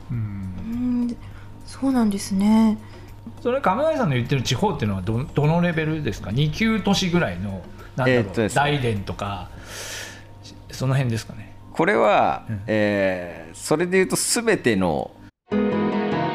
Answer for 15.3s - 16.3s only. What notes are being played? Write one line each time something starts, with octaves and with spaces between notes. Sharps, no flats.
G#3 A#3 B3 D#4 F#4
E3 G#3
E3 G#3
C#3 E3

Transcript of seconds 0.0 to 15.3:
うんそうなんですね。それ亀谷さんの言ってる地方っていうのはどどのレベルですか？2級都市ぐらいの なんだろう、えー、大連とかその辺ですかね。これは、うん、えー、それでいうと全ての